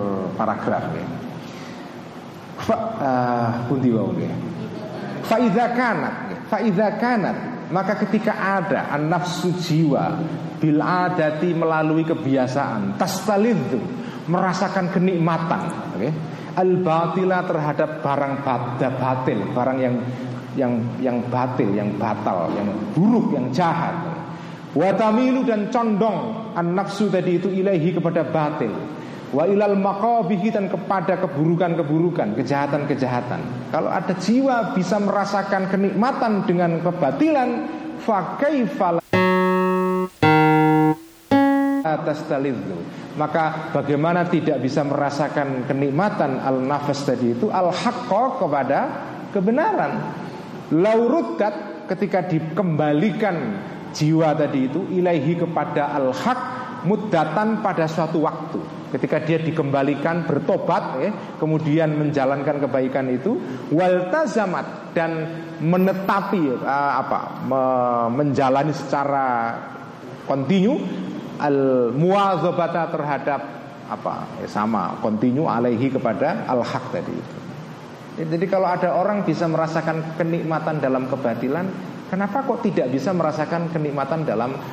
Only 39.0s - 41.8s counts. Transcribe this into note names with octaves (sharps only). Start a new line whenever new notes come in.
F#3
D#3
C#4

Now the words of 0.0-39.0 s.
paragraf ya. Fa uh, ya. Fa idza kanat, ya. fa idza kanat maka ketika ada an-nafsu jiwa bil adati melalui kebiasaan tastalidzu merasakan kenikmatan okay? al terhadap barang batil barang yang yang yang batil yang batal yang buruk yang jahat watamilu dan condong an nafsu tadi itu ilahi kepada batil wa ilal maqabihi dan kepada keburukan-keburukan, kejahatan-kejahatan. Kalau ada jiwa bisa merasakan kenikmatan dengan kebatilan,